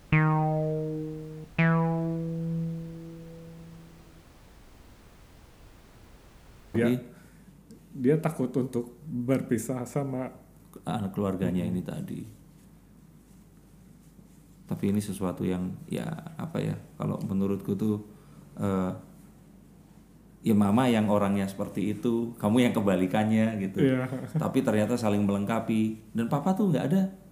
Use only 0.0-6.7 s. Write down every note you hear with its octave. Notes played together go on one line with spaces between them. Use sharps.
D#3
E3